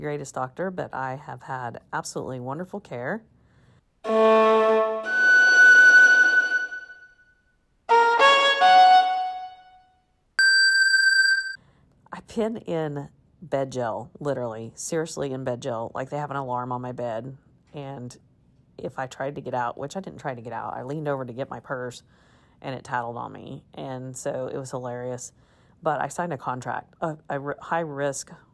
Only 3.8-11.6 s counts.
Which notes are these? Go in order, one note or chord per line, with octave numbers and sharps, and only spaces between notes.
A3
F#6
A#4
C#5
F#5
G6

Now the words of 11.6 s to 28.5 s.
I've been in bed gel, literally, seriously in bed gel. Like they have an alarm on my bed. And if I tried to get out, which I didn't try to get out, I leaned over to get my purse and it tattled on me. And so it was hilarious. But I signed a contract, a, a high risk